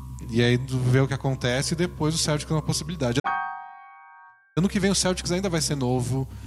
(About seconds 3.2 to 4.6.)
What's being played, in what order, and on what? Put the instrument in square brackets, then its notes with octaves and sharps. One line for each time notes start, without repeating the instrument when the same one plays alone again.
[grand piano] F#5 G5 A#5 C#6 D#6 G6